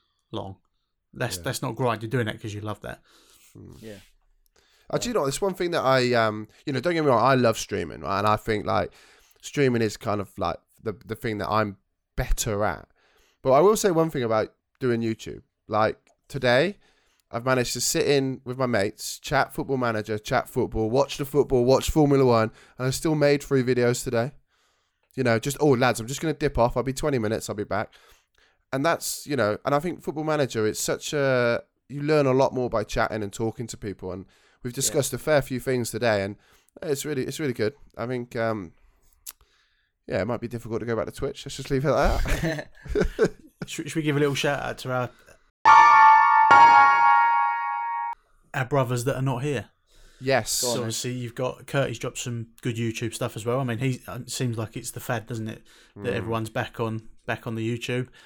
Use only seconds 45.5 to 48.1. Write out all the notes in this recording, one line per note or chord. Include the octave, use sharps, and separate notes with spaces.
A5 A#5 C#6 D6 F6
G#5 A#5 C#6 F6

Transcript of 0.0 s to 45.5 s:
long. That's Yeah. that's not grind. You're doing it because you love that. Yeah. Uh, do you know, it's one thing that I, um, you know, don't get me wrong, I love streaming, right? And I think like streaming is kind of like the the thing that I'm better at. But I will say one thing about doing YouTube. Like today, I've managed to sit in with my mates, chat Football Manager, chat football, watch the football, watch Formula One, and I still made three videos today. You know, just oh lads, I'm just going to dip off. I'll be 20 minutes. I'll be back. And that's you know, and I think Football Manager, it's such a you learn a lot more by chatting and talking to people, and we've discussed a fair few things today, and it's really it's really good. I think. um yeah, it might be difficult to go back to Twitch. Let's just leave it at that. Should, should we give a little shout out to our